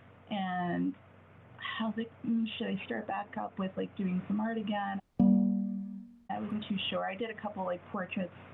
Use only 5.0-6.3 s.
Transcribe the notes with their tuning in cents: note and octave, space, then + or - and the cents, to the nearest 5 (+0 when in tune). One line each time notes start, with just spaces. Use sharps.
G3 +0 A#3 +30